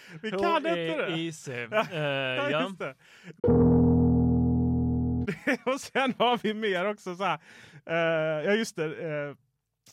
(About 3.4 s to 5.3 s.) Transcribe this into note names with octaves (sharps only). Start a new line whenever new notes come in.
E1 A#4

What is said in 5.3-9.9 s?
Och sen har vi mer också så här. eh, ja just det. eh,